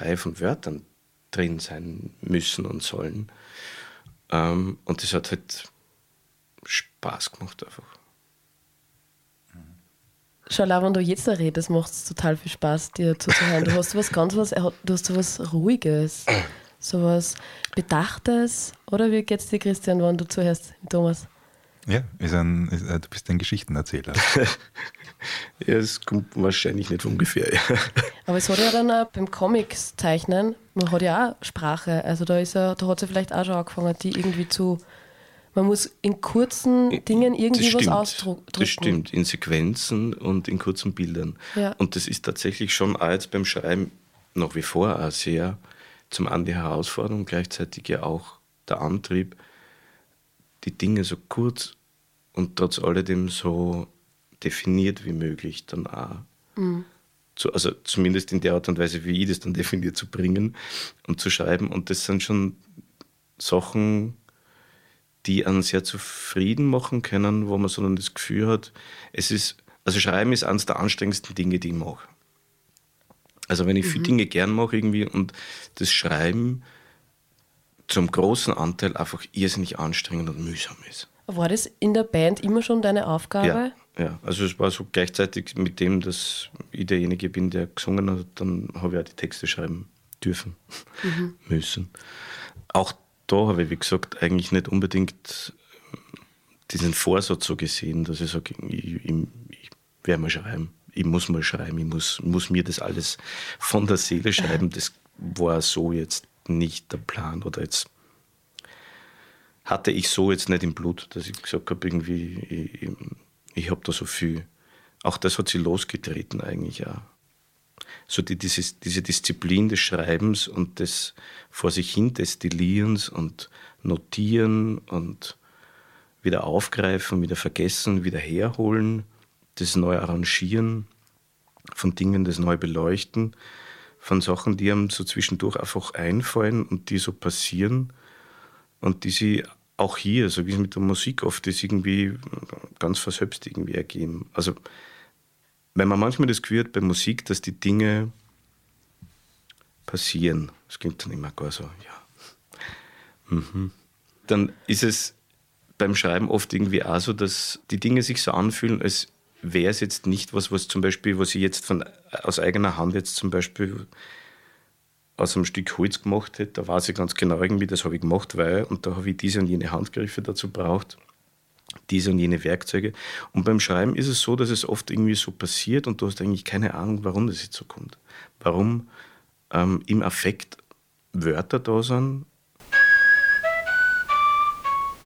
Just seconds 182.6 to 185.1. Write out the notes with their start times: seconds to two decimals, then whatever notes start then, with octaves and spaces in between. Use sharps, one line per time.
182.73 G#6
183.43 E5
183.66 F#6
184.09 D6
184.65 C#6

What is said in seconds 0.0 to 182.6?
Reihe von Wörtern drin sein müssen und sollen. Ähm, und das hat halt Spaß gemacht einfach. Schau, wenn du jetzt redest, macht es total viel Spaß, dir zuzuhören. Du hast was ganz was, du hast was Ruhiges, so was Bedachtes. Oder wie geht's dir, Christian, wenn du zuhörst, Thomas? Ja, ist ein, ist, äh, du bist ein Geschichtenerzähler. ja, es kommt wahrscheinlich nicht ungefähr. Ja. Aber es hat ja dann auch beim Comics zeichnen, man hat ja auch Sprache. Also da ist ja, da hat sie vielleicht auch schon angefangen, die irgendwie zu. Man muss in kurzen Dingen irgendwie was ausdrücken. Das stimmt, in Sequenzen und in kurzen Bildern. Ja. Und das ist tatsächlich schon auch jetzt beim Schreiben nach wie vor auch sehr zum einen die Herausforderung, gleichzeitig ja auch der Antrieb, die Dinge so kurz und trotz alledem so definiert wie möglich dann auch. Mhm. Zu, also zumindest in der Art und Weise, wie ich das dann definiert zu bringen und zu schreiben. Und das sind schon Sachen, die einen sehr zufrieden machen können, wo man so dann das Gefühl hat, es ist, also Schreiben ist eines der anstrengendsten Dinge, die ich mache. Also wenn ich mhm. viele Dinge gern mache irgendwie und das Schreiben zum großen Anteil einfach irrsinnig anstrengend und mühsam ist. War das in der Band immer schon deine Aufgabe? Ja, ja. also es war so gleichzeitig mit dem, dass ich derjenige bin, der gesungen hat, dann habe ich auch die Texte schreiben dürfen, mhm. müssen. Auch da habe ich, wie gesagt, eigentlich nicht unbedingt diesen Vorsatz so gesehen, dass ich sage, ich, ich, ich werde mal schreiben, ich muss mal schreiben, ich muss, muss mir das alles von der Seele schreiben. Das war so jetzt nicht der Plan oder jetzt hatte ich so jetzt nicht im Blut, dass ich gesagt habe, irgendwie, ich, ich habe da so viel. Auch das hat sie losgetreten eigentlich ja. So die, dieses, diese Disziplin des Schreibens und des vor sich hin Destillierens und Notieren und wieder aufgreifen, wieder vergessen, wieder herholen, das neu arrangieren von Dingen, das neu beleuchten von Sachen, die einem so zwischendurch einfach einfallen und die so passieren und die sie auch hier, so wie es mit der Musik oft ist, irgendwie ganz verselbst irgendwie ergeben. Also, wenn man manchmal das Gefühl hat bei Musik, dass die Dinge passieren, das klingt dann immer gar so, ja. Mhm. Dann ist es beim Schreiben oft irgendwie auch so, dass die Dinge sich so anfühlen, als wäre es jetzt nicht was, was zum Beispiel, was ich jetzt von, aus eigener Hand jetzt zum Beispiel aus einem Stück Holz gemacht hätte. Da weiß ich ganz genau irgendwie, das habe ich gemacht, weil, und da habe ich diese und jene Handgriffe dazu braucht, diese und jene Werkzeuge. Und beim Schreiben ist es so, dass es oft irgendwie so passiert und du hast eigentlich keine Ahnung, warum das jetzt so kommt. Warum ähm, im Affekt Wörter da sind,